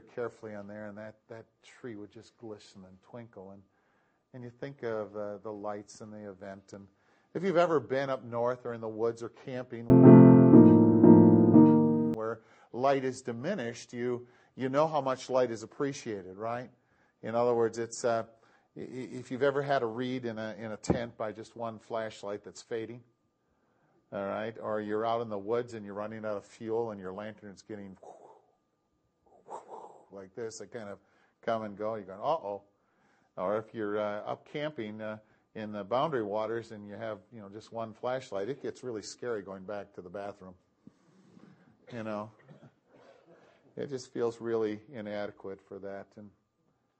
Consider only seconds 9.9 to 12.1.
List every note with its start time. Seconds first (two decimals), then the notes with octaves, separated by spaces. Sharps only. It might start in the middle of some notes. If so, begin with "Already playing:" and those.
Already playing: C3 F3 A3
10.03 C3 F3 A3
10.53 A2 F3 A#3 D#4
11.03 A2 F3 A#3 D#4
11.53 D#3 A#3 D#4